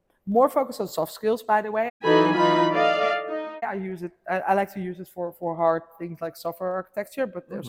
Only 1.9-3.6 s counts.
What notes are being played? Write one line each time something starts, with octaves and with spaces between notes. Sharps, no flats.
E3 F#3 D#4 A4 G#5 B5
E3 D#4 F4 B5
A4 D5 D#5 F5
D#4